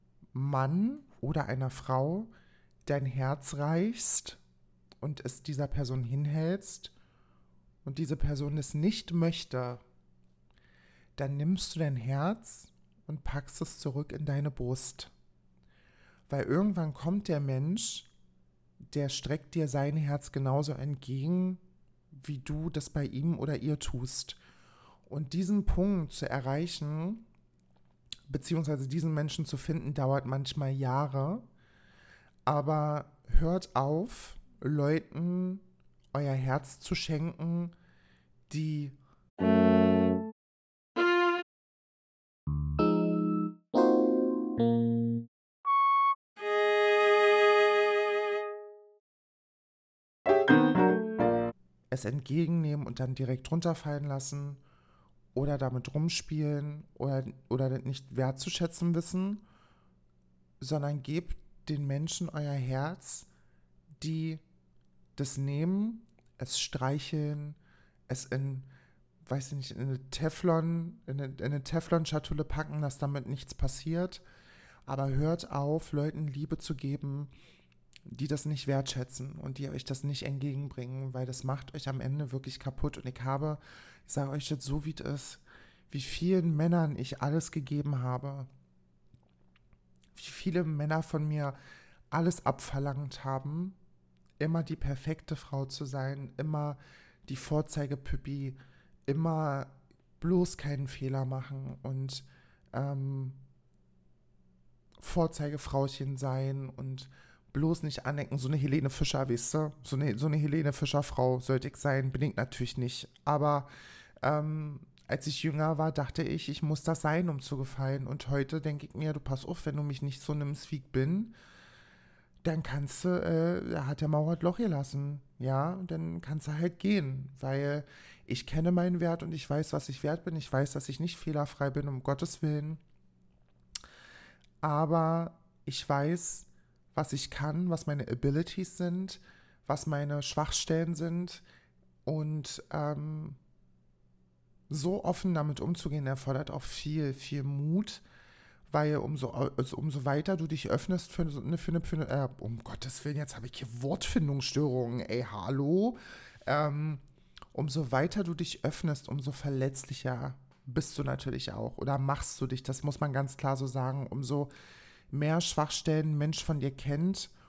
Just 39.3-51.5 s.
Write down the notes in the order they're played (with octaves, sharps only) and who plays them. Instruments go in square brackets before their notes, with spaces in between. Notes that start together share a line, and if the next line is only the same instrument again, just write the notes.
[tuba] F#2 [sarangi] A3
[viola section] F4
[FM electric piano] D2
F3 G#3 D#4 E6
A#3 C4 D#4 F4 F#4 C5
A#2 A#3
[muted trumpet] C#6
[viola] G#4 D#5
[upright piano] G4 G#4 C#5 E5
D#3 B3 C4 A#4 G6
F#3 D4 F#4 A#4
A3
A#1 A#3 D5